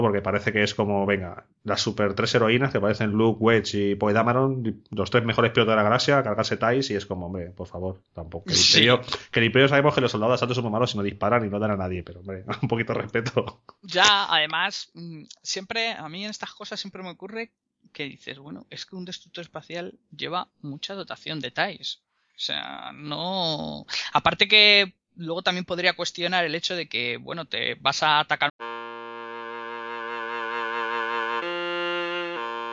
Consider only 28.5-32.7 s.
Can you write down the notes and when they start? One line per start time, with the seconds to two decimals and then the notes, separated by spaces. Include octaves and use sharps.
28.60 A#2
31.42 F3
32.36 A#2